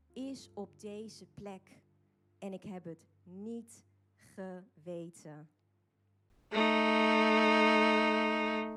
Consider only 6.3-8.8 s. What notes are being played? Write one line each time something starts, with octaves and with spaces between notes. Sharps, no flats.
A3 D#4